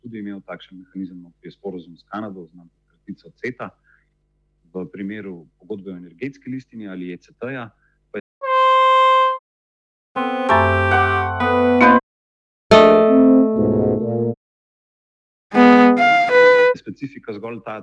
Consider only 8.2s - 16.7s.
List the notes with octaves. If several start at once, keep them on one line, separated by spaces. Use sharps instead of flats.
C5
B3 C4
F#2 A3 G4 G#5 C6
F#5 D6
B3 B4
A#3 C4 D#4 F4 B4 C5 D#5
A#1 A3 D#5
C4
C#2 G#2 B2
A#2
G#3 B3
F5
B4